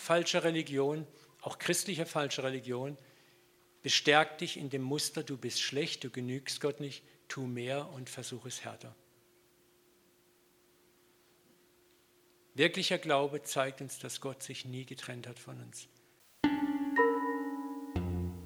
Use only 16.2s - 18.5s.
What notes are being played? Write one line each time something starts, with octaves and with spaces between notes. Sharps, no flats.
C#4 D4
A#4 B5 A#6
F2